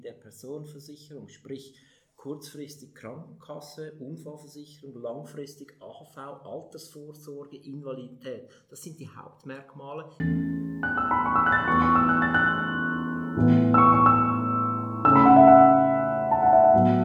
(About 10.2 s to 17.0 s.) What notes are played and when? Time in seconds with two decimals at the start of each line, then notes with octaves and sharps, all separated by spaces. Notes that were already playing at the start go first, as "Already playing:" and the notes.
Already playing: E2 E3 A3 C#4 A6
10.83 F#6
10.97 E6
11.11 B5
11.25 C#6
11.36 E6
11.46 F#6
11.52 A6
11.57 F#6
11.67 E2 E3 B3 C#6
11.82 C#6
11.95 E6
12.09 F#6
12.22 A6
12.34 F#6
13.36 A2 E3 B3
13.74 E6
13.78 C#6
13.92 C#6
14.06 E6
15.05 C#3 A3 C#4 E6
15.16 B5
15.26 F#5
15.36 E5
15.47 F#5
16.31 A5
16.42 F#5
16.53 E5
16.64 F#5
16.74 A2 F#3 B3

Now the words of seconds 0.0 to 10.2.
der Personenversicherung, sprich kurzfristig Krankenkasse, Unfallversicherung, langfristig AHV, Altersvorsorge, Invalidität. Das sind die Hauptmerkmale,